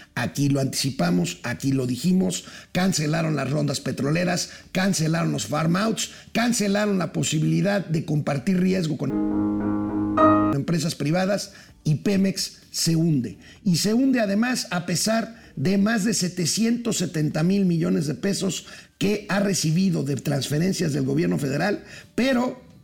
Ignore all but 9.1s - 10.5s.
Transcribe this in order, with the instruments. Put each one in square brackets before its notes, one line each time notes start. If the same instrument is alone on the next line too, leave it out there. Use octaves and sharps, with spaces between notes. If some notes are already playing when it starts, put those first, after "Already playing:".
Already playing: [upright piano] D#3 G#3
G#2
G#2
G#2
G#2 D#5 D#6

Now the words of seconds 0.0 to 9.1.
Aquí lo anticipamos, aquí lo dijimos. Cancelaron las rondas petroleras, cancelaron los farm outs, cancelaron la posibilidad de compartir riesgo con